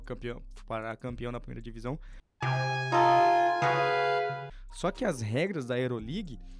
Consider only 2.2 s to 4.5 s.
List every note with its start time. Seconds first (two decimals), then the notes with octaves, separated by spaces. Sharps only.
2.42 C3 G4 G#5
2.92 D#4 F4 A4
3.62 C#3 F#4 G#4 B4 F5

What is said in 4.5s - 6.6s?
Só que as regras da Euroleague